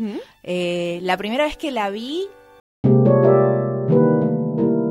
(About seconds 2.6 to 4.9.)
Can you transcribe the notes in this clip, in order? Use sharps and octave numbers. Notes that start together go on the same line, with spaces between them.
C3 G#3 A#3 C4 G4
G3 F4 A4 C#5 D5
F4 G4 A#4 D5 E5
D#3 E3 G3 A#3 G4 B4
A3
G3 A#3 E4 A#4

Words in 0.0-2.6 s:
Eh, la primera vez que la vi